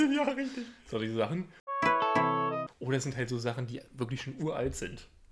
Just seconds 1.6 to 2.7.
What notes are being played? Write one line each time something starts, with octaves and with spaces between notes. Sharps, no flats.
C#5
E4 B4
A4
C3 E3 E4
D#5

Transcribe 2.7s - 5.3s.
Oder es sind halt so Sachen, die wirklich schon uralt sind.